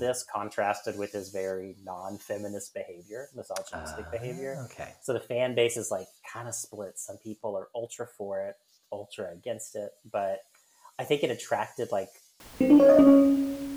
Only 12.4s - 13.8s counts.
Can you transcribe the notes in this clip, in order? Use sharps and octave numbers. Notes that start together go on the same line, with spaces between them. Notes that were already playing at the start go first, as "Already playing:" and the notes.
C4
D4
C#5
D#5
C#4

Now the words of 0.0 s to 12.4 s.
this, contrasted with his very non-feminist behavior, misogynistic uh, behavior. Okay. So the fan base is like kind of split. Some people are ultra for it, ultra against it, but I think it attracted like